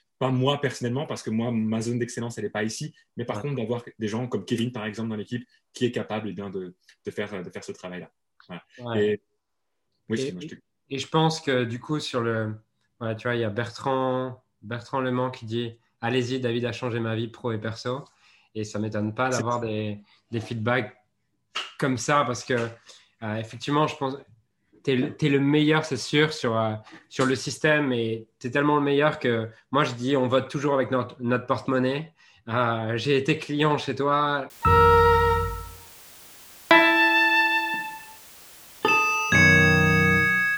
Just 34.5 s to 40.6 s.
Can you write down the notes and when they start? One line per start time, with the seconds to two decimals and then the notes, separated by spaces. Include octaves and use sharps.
34.65 G#1 F2 A#4 E6
36.71 E4 A5
38.85 A4 D#6 E7
39.32 B1 F#2 D#3 G#6 C#7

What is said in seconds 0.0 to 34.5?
Pas moi personnellement, parce que moi, ma zone d'excellence, elle n'est pas ici, mais par contre, d'avoir des gens comme Kevin, par exemple, dans l'équipe, qui est capable eh bien, de, de, faire, de faire ce travail-là. Et, oui, je et je pense que du coup, sur le. tu vois, il y a Bertrand, Bertrand Lemans qui dit Allez-y, David a changé ma vie pro et perso. Et ça ne m'étonne pas d'avoir des, des, feedbacks comme ça parce que, euh, effectivement, je pense. Tu es, le meilleur, c'est sûr, sur, euh, sur le système et tu es tellement le meilleur que moi, je dis on vote toujours avec notre, notre porte-monnaie. Euh, j'ai été client chez toi.